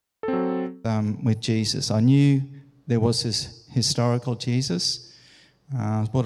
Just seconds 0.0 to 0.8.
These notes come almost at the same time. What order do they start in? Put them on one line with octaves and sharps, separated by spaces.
A4 C4 F#3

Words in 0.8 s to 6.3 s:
um, with Jesus. I knew there was this historical Jesus. Uh, I was brought